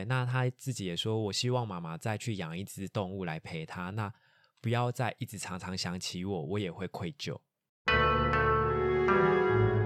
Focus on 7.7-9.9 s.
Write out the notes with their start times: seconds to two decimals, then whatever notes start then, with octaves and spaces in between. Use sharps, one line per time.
7.88 D2 A#2 A3 A#3 B4
8.33 A3
8.62 F#4 G#4
9.08 E3 F3 G3
9.48 G#1 A2